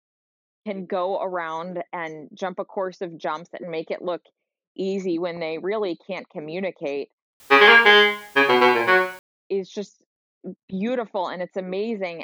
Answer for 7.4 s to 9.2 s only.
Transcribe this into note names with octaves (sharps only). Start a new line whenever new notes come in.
C#3
G#3
A#3
G#3
C#3
B2
B2
A#2
F#3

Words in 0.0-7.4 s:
can go around and jump a course of jumps and make it look easy when they really can't communicate